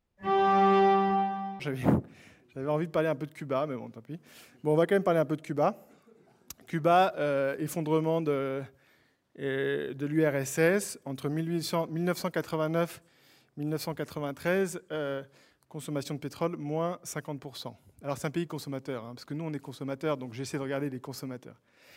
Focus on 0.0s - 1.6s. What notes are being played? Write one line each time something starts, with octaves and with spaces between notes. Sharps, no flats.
G3 G4